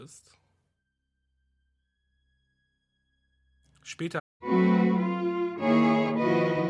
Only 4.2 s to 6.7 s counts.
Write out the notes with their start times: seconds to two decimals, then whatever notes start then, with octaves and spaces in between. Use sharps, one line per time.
4.46 F#3 A3 C4 F#4 B4
5.00 F4
5.60 D#3 A#3 E4 G#4 C#5
6.18 D#3 F3 E4 F#4 B4 D#5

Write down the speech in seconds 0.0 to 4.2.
ist? Später